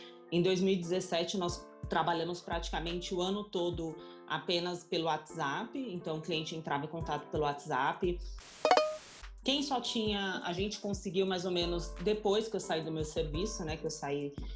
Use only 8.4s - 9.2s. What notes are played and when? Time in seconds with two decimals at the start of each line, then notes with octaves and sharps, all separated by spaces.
8.65 D#5
8.71 F#5
8.77 D#5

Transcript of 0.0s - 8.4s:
Em 2017, nós trabalhamos praticamente o ano todo apenas pelo WhatsApp, então o cliente entrava em contato pelo WhatsApp.